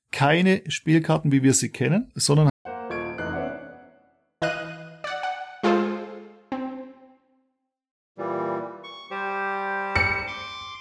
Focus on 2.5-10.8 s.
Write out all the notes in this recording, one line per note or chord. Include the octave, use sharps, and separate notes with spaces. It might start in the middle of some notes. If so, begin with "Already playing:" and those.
A#3 C5 F#5
D#1 F3 C#6 G#6 D7
F1 E3 D#4 F#6 C7
B3 C#4 D5 E5 F#5
E3 D#5 F5 F#6 D#7
D5 F#5
F#5
G#3 F4 G#4 A4 C5
C4
A#2 E3 G3
C#6
G3 G4 C5
C#7
C6 D6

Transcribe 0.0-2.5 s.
keine Spielkarten, wie wir sie kennen, sondern